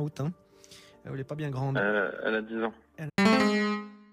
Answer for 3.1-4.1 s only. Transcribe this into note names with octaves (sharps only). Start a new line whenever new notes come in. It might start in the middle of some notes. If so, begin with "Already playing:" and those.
G3
A3
C4
G#3